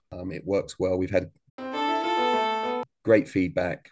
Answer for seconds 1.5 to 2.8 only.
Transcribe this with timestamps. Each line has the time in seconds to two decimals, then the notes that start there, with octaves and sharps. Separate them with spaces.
1.58 C4
1.73 D4 A4
1.88 E4
2.03 F4 A4
2.17 B3
2.33 A3
2.63 B3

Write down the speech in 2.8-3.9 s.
great feedback.